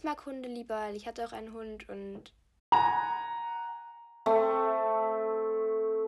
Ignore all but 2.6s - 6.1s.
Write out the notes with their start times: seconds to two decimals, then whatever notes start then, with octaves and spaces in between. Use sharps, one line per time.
2.72 F#5 G#5 A#5
4.26 A3 C4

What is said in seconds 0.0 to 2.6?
mag Hunde lieber, weil ich hatte auch einen Hund und